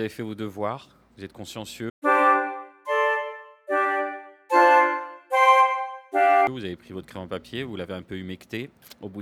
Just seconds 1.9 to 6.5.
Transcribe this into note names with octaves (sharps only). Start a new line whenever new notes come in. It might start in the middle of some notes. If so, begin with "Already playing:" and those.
D4 G4 C5
A4 D5 A5 C6
D4 G4 D5
D4 F4 C5 A5
C5 G5 C6
D4 G4 F5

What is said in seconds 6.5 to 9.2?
vous avez pris votre crayon papier, vous l'avez un peu humecté au bout